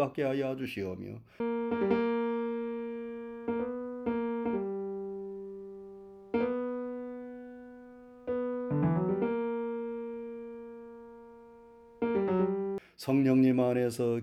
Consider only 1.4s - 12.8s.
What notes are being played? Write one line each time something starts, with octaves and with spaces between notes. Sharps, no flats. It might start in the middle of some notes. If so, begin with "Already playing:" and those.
Already playing: A#3
A#3
G3
A#3
A#3
B3
A#3
A#3
G3
A#3
B3
B3
D3
E3
F#3
G3
A#3
A#3
G3
F#3
G3